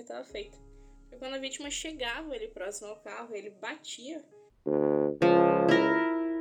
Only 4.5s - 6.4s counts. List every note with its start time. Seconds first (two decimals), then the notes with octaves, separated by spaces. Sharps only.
4.67 D2
5.22 C#2 F3
5.69 E4 A#4